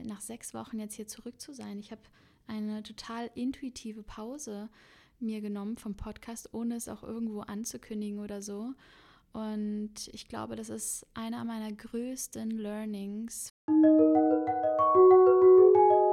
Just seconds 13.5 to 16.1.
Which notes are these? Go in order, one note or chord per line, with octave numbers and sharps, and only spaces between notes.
D#4
D#5
A#4
F#5
B4
F#5
D#5
C#6
F#4
F#5
B4
F#4
G#4
G#5
D#5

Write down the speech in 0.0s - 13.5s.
nach sechs Wochen jetzt hier zurück zu sein. Ich habe eine total intuitive Pause mir genommen vom Podcast, ohne es auch irgendwo anzukündigen oder so. Und ich glaube, das ist einer meiner größten Learnings